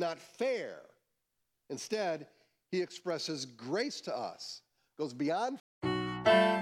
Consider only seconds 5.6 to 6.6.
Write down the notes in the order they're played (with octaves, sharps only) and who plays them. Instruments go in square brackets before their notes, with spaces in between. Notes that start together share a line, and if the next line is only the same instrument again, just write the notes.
[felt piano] B1 [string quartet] F#4
[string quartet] G3 A5 G6 [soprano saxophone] A3 [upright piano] F4 B5 [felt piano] E5